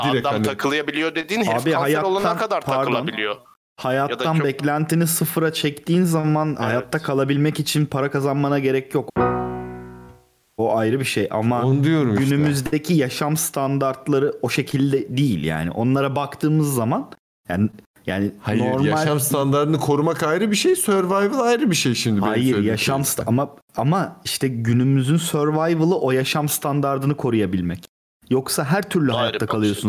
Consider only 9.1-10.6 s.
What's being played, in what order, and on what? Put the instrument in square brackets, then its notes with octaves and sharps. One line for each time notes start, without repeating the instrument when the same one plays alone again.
[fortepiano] B1 F#4 B4 D#6